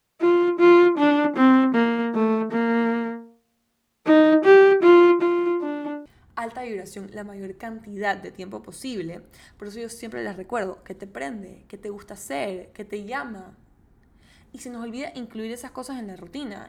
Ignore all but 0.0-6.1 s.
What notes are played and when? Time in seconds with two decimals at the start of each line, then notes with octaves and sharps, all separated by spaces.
0.21 F4
0.59 F4
0.98 D4
1.37 C4
1.75 A#3
2.14 A3
2.53 A#3
4.06 D#4
4.45 G4
4.83 F4
5.22 F4
5.61 D4